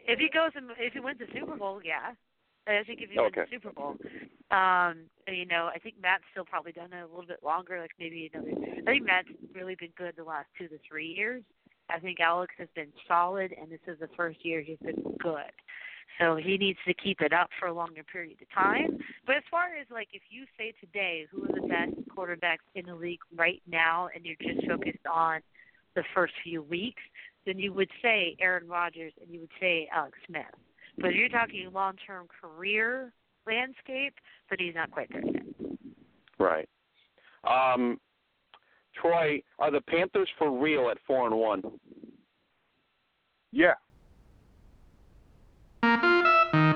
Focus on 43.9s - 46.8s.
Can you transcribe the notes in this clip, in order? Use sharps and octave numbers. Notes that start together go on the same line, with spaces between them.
A#3
F4
E5
D#3